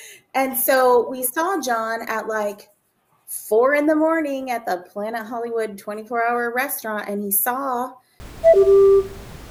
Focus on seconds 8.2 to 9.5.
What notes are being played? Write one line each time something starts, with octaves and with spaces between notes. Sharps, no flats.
E5
G4
G4